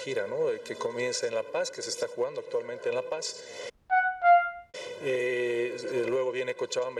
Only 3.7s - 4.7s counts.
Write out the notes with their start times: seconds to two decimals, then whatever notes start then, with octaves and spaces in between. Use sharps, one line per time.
3.91 F#5
4.23 F5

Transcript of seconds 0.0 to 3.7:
gira, ¿no? Que comienza en La Paz, que se está jugando actualmente en La Paz.